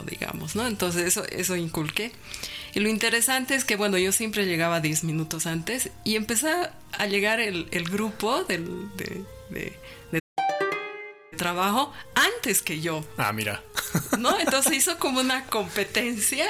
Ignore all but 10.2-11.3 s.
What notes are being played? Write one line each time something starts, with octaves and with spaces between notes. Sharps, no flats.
G5
D5
G4
G#4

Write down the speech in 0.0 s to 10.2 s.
digamos, ¿no? Entonces eso, eso inculqué. Y lo interesante es que, bueno, yo siempre llegaba 10 minutos antes y empecé a llegar el, el grupo del, de, de,